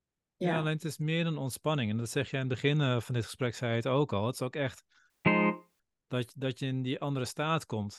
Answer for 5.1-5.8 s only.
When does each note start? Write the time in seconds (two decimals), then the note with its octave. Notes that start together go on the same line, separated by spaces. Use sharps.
5.26 F3 G#3 D#4 C5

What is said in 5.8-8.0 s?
dat, dat je in die andere staat komt.